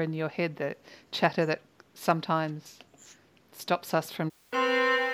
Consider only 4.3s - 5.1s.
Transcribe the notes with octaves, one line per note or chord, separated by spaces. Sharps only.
C4 B4 C6